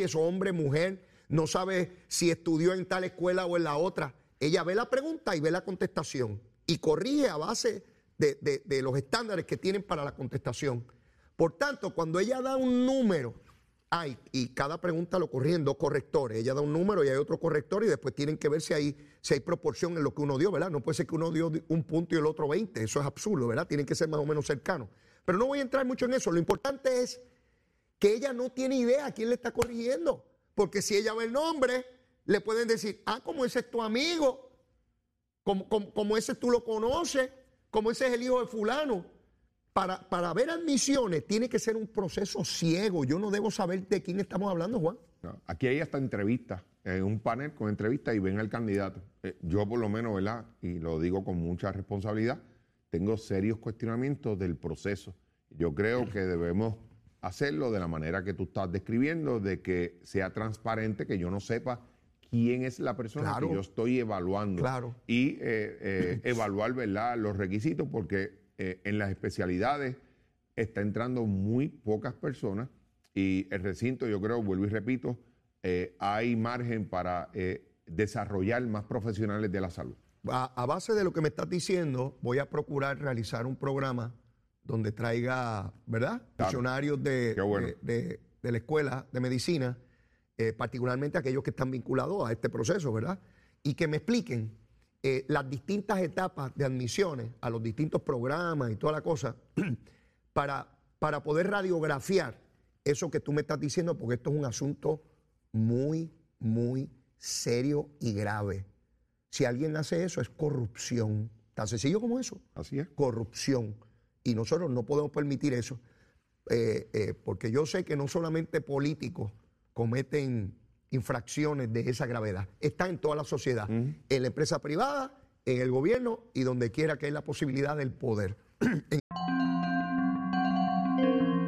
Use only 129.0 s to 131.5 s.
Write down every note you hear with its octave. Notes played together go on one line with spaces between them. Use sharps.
F3
F#5
C4
F5
F3
C4 F5
C4
F#3
F#3
C4 F#5
F5
F#3
F#5
F#3
C4
C5
C#4 A#4
F3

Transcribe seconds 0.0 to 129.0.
es hombre, mujer, no sabe si estudió en tal escuela o en la otra. Ella ve la pregunta y ve la contestación y corrige a base de, de los estándares que tienen para la contestación. Por tanto, cuando ella da un número, hay, y cada pregunta lo corrigen dos correctores. Ella da un número y hay otro corrector y después tienen que ver si hay, si hay proporción en lo que uno dio, ¿verdad? No puede ser que uno dio un punto y el otro 20. Eso es absurdo, ¿verdad? Tienen que ser más o menos cercanos. Pero no voy a entrar mucho en eso. Lo importante es que ella no tiene idea a quién le está corrigiendo. Porque si ella ve el nombre, le pueden decir, ah, como ese es tu amigo, como, como, como ese tú lo conoces, como ese es el hijo de fulano para, para ver admisiones tiene que ser un proceso ciego. Yo no debo saber de quién estamos hablando, Juan. aquí hay hasta entrevistas, en un panel con entrevistas y ven al candidato. Eh, yo por lo menos, ¿verdad? Y lo digo con mucha responsabilidad, tengo serios cuestionamientos del proceso. Yo creo que debemos hacerlo de la manera que tú estás describiendo, de que sea transparente, que yo no sepa quién es la persona que yo estoy evaluando. Claro. Y eh, eh, evaluar, ¿verdad?, los requisitos, porque eh, en las especialidades está entrando muy pocas personas y el recinto, yo creo, vuelvo y repito, eh, hay margen para eh, desarrollar más profesionales de la salud. A, base de lo que me estás diciendo, voy a procurar realizar un programa donde traiga, ¿verdad? Funcionarios de, de, la escuela de medicina, particularmente aquellos que están vinculados a este proceso, ¿verdad? Y que me expliquen eh, las distintas etapas de admisiones a los distintos programas y toda la cosa para, para poder radiografiar eso que tú me estás diciendo, porque esto es un asunto muy, muy serio y grave. Si alguien hace eso es corrupción. Tan sencillo como eso. Así es. Corrupción. Y nosotros no podemos permitir eso, eh, eh, porque yo sé que no solamente políticos cometen infracciones de esa gravedad. Está en toda la sociedad, en la empresa privada, en el gobierno y donde quiera que hay la posibilidad del poder. en